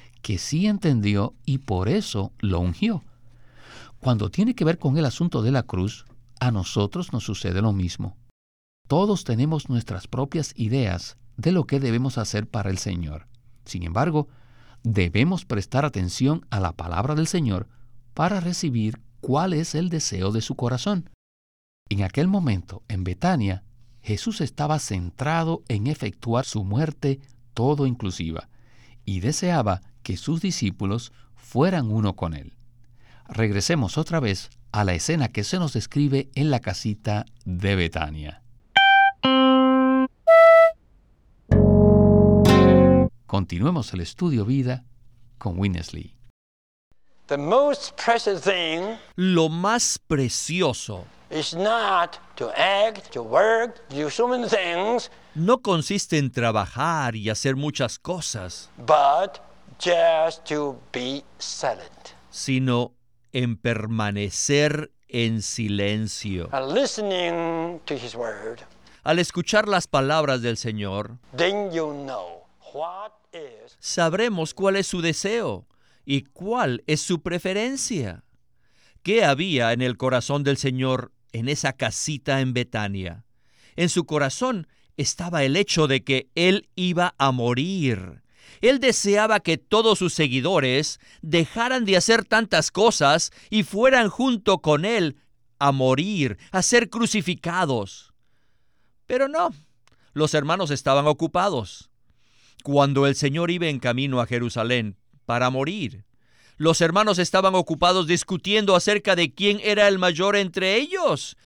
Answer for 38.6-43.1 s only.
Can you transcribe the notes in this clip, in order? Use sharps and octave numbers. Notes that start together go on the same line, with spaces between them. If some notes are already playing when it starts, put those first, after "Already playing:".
G5
C4
E5
F#1 G#3
F#3 C4